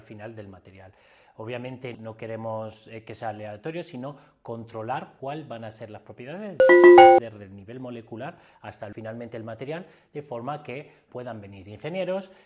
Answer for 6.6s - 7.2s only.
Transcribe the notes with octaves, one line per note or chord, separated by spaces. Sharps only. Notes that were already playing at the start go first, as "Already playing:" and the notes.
Already playing: C5
F4
F4
C5 G5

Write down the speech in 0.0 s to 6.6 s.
final del material. Obviamente no queremos eh, que sea aleatorio, sino controlar cuáles van a ser las propiedades